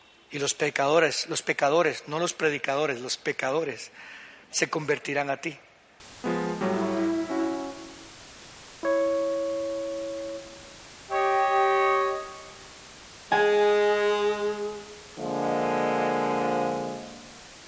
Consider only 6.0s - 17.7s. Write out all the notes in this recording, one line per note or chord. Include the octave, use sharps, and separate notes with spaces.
F3 G#3 B3
A2 F#3 G3 E4
C#4 F#4
E4 C#5
G4 C#5 D#5
G#3 G#4 G#5
D3 F3 G#3 A#3